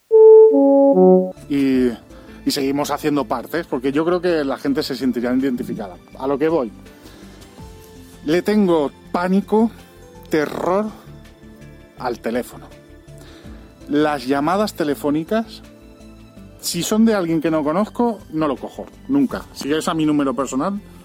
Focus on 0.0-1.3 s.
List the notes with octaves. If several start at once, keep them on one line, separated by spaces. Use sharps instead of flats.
A4
C#4
F#3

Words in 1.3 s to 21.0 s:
y, y seguimos haciendo partes, porque yo creo que la gente se sentiría identificada. A lo que voy. Le tengo pánico terror al teléfono. Las llamadas telefónicas, si son de alguien que no conozco, no lo cojo, nunca. Si es a mi número personal,